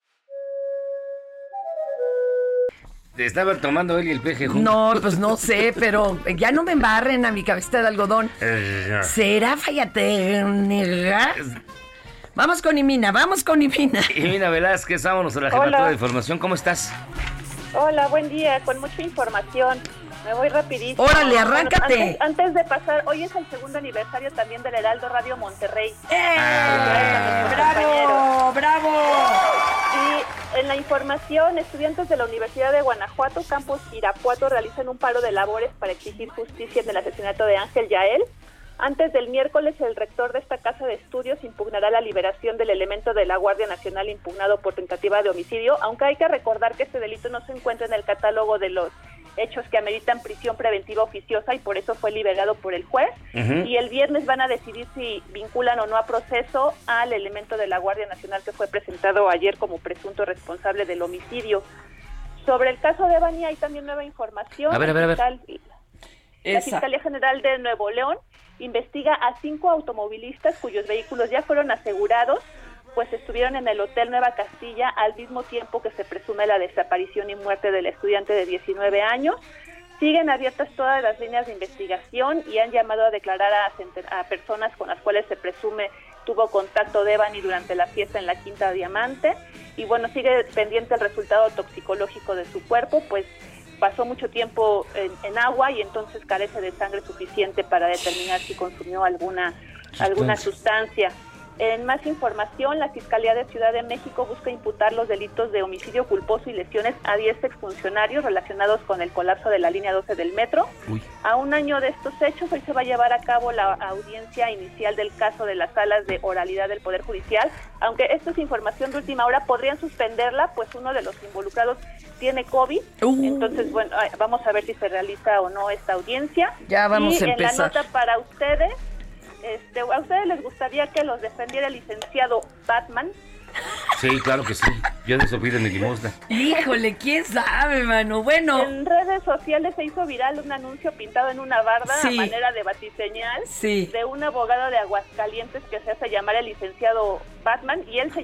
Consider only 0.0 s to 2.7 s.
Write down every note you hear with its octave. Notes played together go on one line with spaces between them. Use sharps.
C#5
G5
E5
D#5
C#5
B4